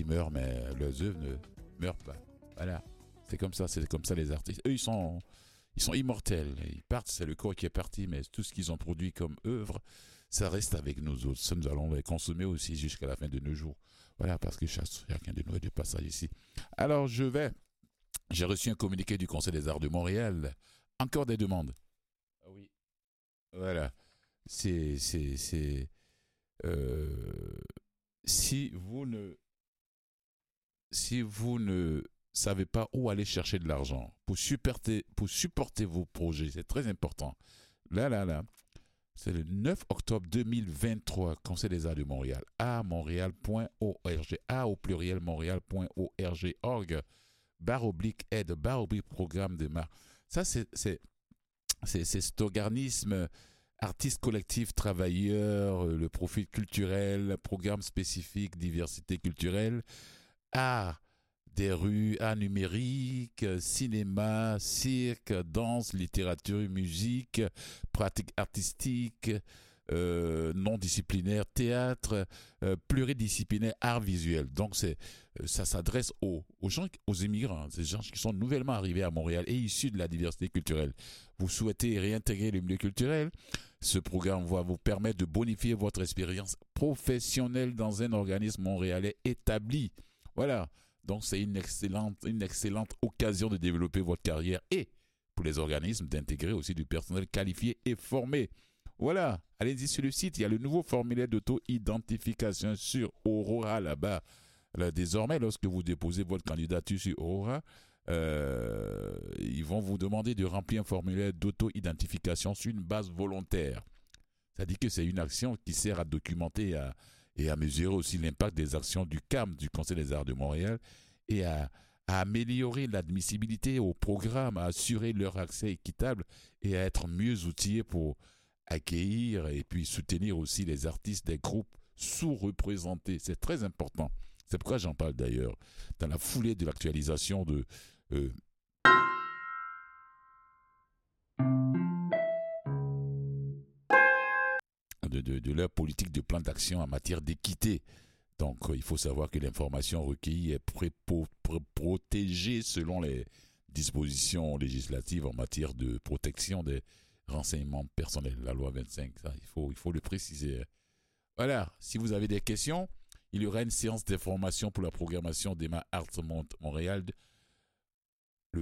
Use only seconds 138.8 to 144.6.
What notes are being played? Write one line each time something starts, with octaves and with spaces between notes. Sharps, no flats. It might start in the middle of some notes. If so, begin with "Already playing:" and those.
C6 E6 F6 G6 A#6
C3
F3
E5
C#2
C5 G#5